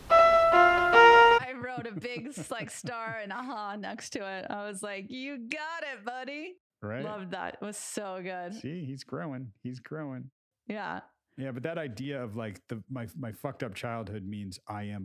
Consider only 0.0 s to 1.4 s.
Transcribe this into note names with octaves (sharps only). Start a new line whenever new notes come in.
E5
F4
A#4